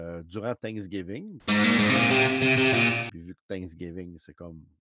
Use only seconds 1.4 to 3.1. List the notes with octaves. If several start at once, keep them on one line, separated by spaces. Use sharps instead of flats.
G#2
A#2
G#2
C3
A#2
C3
C3
C3
A#2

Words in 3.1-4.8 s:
Puis vu que Thanksgiving, c'est comme